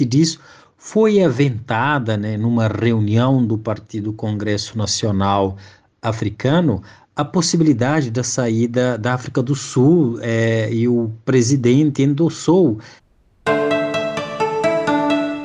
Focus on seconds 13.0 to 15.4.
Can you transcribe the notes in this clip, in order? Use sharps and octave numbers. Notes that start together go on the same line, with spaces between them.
D3 A3 C5
E5
E5
D5
A4
E4
D4
E5